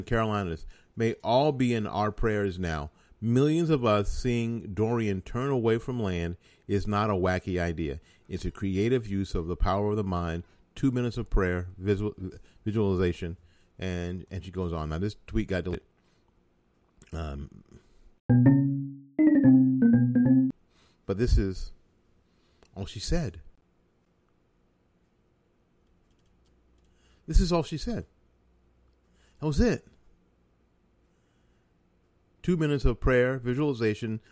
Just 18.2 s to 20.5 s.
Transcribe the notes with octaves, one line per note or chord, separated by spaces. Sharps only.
B2 B3
C#3 C#4
D#4
D4
C#4
C3 C4
A#3
B2 B3
B3
C3 C4